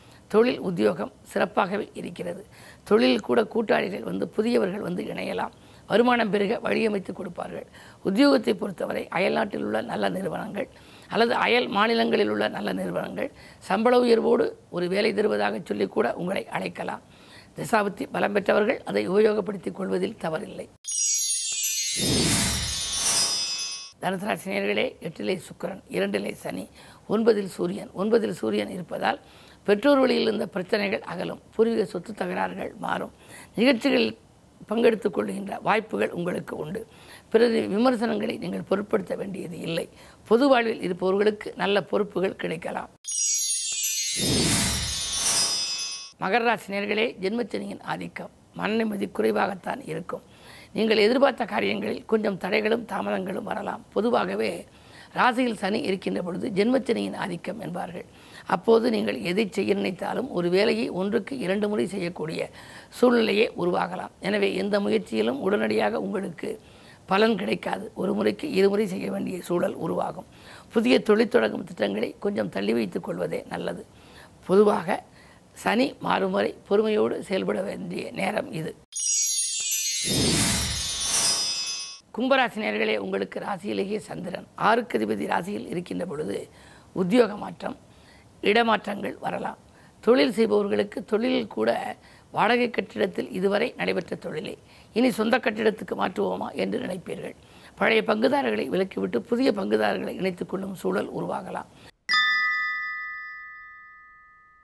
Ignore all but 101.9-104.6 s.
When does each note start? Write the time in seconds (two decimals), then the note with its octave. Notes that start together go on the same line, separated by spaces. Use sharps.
102.09 D#6 A6 B6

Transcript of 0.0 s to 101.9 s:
தொழில் உத்தியோகம் சிறப்பாகவே இருக்கிறது. தொழிலில் கூட கூட்டாளிகள் வந்து புதியவர்கள் வந்து இணையலாம். வருமானம் பெருக வழியமைத்து கொடுப்பார்கள். உத்தியோகத்தை பொறுத்தவரை அயல்நாட்டில் உள்ள நல்ல நிறுவனங்கள் அல்லது அயல் மாநிலங்களில் உள்ள நல்ல நிறுவனங்கள் சம்பள உயர்வோடு ஒரு வேலை தருவதாக சொல்லிக்கூட உங்களை அழைக்கலாம். திசாபத்தி பலம் பெற்றவர்கள் அதை உபயோகப்படுத்திக் கொள்வதில் தவறில்லை. தனுசராசினியர்களே எட்டிலே சுக்கிரன் இரண்டிலே சனி ஒன்பதில் சூரியன். ஒன்பதில் சூரியன் இருப்பதால் பெற்றோர் வழியில் இருந்த பிரச்சனைகள் அகலும். பூர்வீக சொத்து தகராறுகள் மாறும். நிகழ்ச்சிகளில் பங்கெடுத்துக் கொள்கின்ற வாய்ப்புகள் உங்களுக்கு உண்டு. பிறகு விமர்சனங்களை நீங்கள் பொருட்படுத்த வேண்டியது இல்லை. பொது வாழ்வில் இருப்பவர்களுக்கு நல்ல பொறுப்புகள் கிடைக்கலாம். மகர ராசி நேர்களே ஜென்மச்சனியின் ஆதிக்கம் மனநிம்மதி குறைவாகத்தான் இருக்கும். நீங்கள் எதிர்பார்த்த காரியங்களில் கொஞ்சம் தடைகளும் தாமதங்களும் வரலாம். பொதுவாகவே ராசியில் சனி இருக்கின்ற பொழுது ஜென்மச்சனியின் ஆதிக்கம் என்பார்கள். அப்போது நீங்கள் எதை செய்ய நினைத்தாலும் ஒரு வேலையை ஒன்றுக்கு இரண்டு முறை செய்யக்கூடிய சூழ்நிலையே உருவாகலாம். எனவே எந்த முயற்சியிலும் உடனடியாக உங்களுக்கு பலன் கிடைக்காது. ஒரு முறைக்கு இருமுறை செய்ய வேண்டிய சூழல் உருவாகும். புதிய தொழில் தொடங்கும் திட்டங்களை கொஞ்சம் தள்ளி வைத்துக் கொள்வதே நல்லது. பொதுவாக சனி மாறும் வரை பொறுமையோடு செயல்பட வேண்டிய நேரம் இது. கும்பராசி நேர்களே உங்களுக்கு ராசியிலேயே சந்திரன். ஆறுக்கு அதிபதி ராசியில் இருக்கின்ற பொழுது உத்தியோக மாற்றம் இடமாற்றங்கள் வரலாம். தொழில் செய்பவர்களுக்கு தொழிலில் கூட வாடகை கட்டிடத்தில் இதுவரை நடைபெற்ற தொழிலை. இனி சொந்த கட்டிடத்துக்கு மாற்றுவோமா என்று நினைப்பீர்கள். பழைய பங்குதாரர்களை விலக்கிவிட்டு புதிய பங்குதாரர்களை இணைத்துக் கொள்ளும் சூழல் உருவாகலாம்.